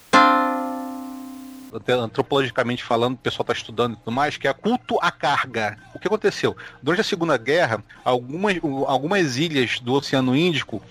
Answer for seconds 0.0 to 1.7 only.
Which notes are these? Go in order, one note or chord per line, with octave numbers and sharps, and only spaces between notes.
C4 D4 F4